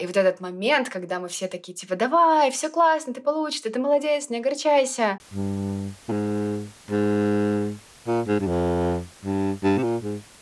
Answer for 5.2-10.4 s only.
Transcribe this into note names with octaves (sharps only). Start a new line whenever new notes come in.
G2
A#2
G#2
G#2
A#2
G#2
G2
F2
G2
G2
C3
A#2
G#2